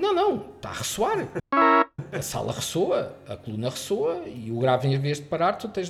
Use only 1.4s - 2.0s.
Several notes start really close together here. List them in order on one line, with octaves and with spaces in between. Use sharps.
C#4 E4 A#4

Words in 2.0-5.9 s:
A sala ressoa, a coluna ressoa e o grave, em vez de parar, tu tens